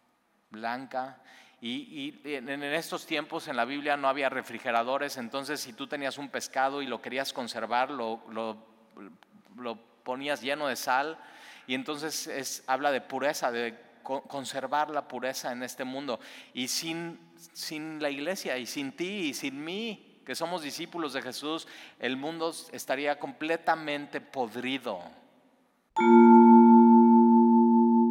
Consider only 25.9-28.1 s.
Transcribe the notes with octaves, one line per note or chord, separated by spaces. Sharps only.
A#3 F4 A5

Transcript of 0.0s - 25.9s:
Blanca. Y, en estos tiempos en la Biblia no había refrigeradores, entonces si tú tenías un pescado y lo querías conservar, lo, ponías lleno de sal. Y entonces es, habla de pureza, de conservar la pureza en este mundo. Y sin, sin la iglesia, y sin ti, y sin mí, que somos discípulos de Jesús, el mundo estaría completamente podrido.